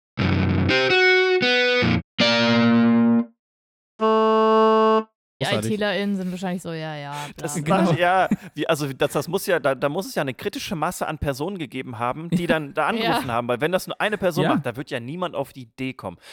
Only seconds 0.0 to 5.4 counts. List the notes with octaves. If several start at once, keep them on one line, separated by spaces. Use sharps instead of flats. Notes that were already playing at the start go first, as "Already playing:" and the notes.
C2 F#2
G4 C5
F#4
B3
F2 A#2
A#3 D5
A3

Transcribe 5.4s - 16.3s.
ITlerInnen sind wahrscheinlich so, ja, ja, bla, Das bla. Genau. ja, wie, also das, das muss ja, da, da muss es ja eine kritische Masse an Personen gegeben haben, die dann da angerufen haben, weil wenn das nur eine Person Ja. macht, da wird ja niemand auf die Idee kommen.